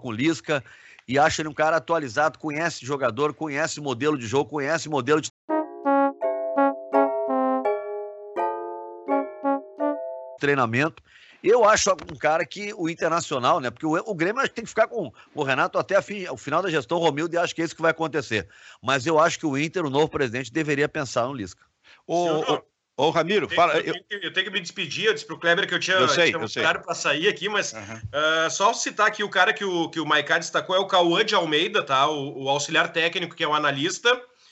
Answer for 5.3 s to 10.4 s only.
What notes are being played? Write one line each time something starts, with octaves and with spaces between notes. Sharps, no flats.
D4 D#4 F4 G#4 C#5 F5
C#4
D4 G4 C5 E5 A5
C#4
C#4 G#4 B4 E5 G5 A#5
C4
G#4 B4 D#5 G#5
F4 A4 C#5 F5 A5
C#4 G4 B4 D#5 G#5
C#4
D4 C5 E5 A5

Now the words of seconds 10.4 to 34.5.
treinamento, eu acho um cara que o Internacional, né? Porque o, o Grêmio acho que tem que ficar com o Renato até fim, o final da gestão Romildo e acho que é isso que vai acontecer. Mas eu acho que o Inter, o novo presidente, deveria pensar no Lisca. Ô, ô, Ramiro, eu fala. Eu, eu, eu, tenho que me despedir, eu disse pro Kleber que eu tinha, eu sei, tinha um cara para sair aqui, mas uhum. uh, só citar aqui o cara que o, que o Maicá destacou é o Cauã de Almeida, tá? O, o auxiliar técnico, que é um analista.